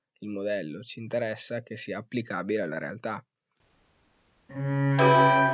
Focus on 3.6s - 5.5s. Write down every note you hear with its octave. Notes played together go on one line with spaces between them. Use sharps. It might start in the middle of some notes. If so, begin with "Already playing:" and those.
C#3
E4 F#4 G#4 B4 G5